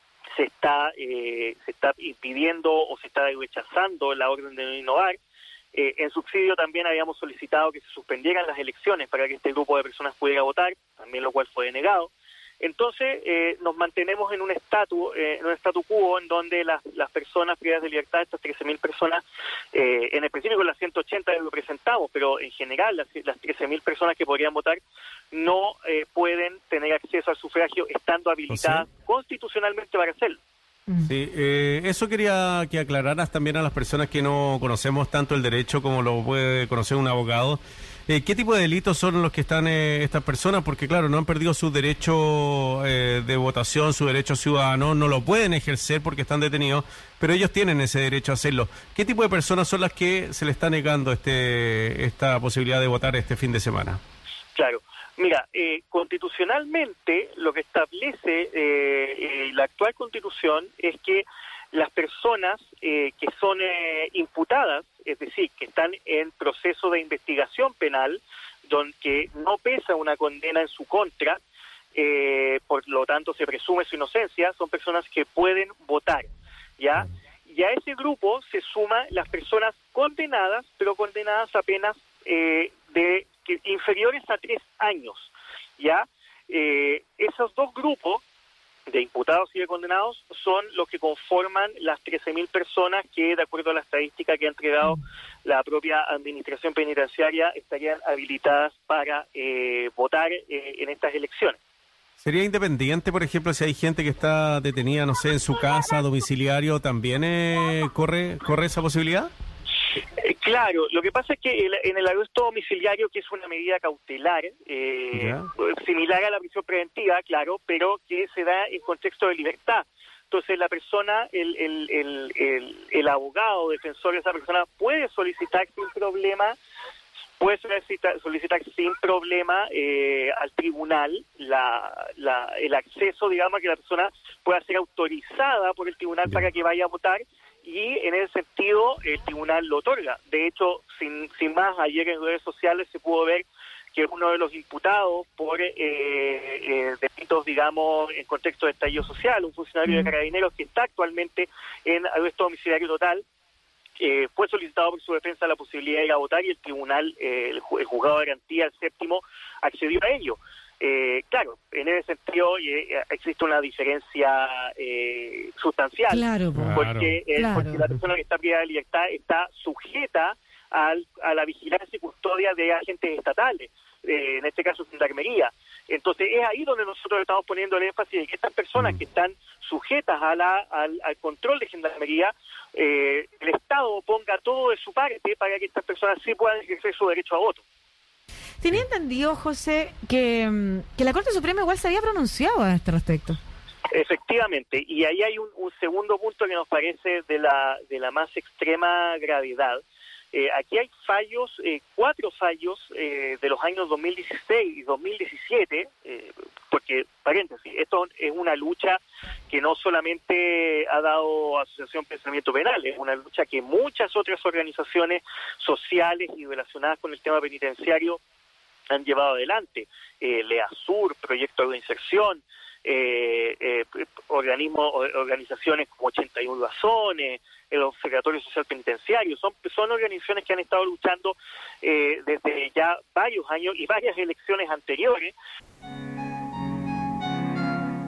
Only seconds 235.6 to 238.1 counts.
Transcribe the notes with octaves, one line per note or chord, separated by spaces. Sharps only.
C#3 G#3 B3 F#5
G#5
D#2 C#3 F#3 A#5
G#5
C#3 F3 G#3 B3 F#5
F5